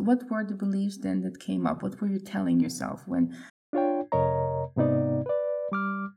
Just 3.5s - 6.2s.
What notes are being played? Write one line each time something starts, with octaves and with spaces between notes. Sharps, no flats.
D4 F4 C#5 G5
F2 C3 A#4 C#5 D#5 A#5
G#2 C3 B3 D#4 D5
B4 D5
G3 D6 F6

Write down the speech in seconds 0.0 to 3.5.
What were the beliefs then that came up? What were you telling yourself when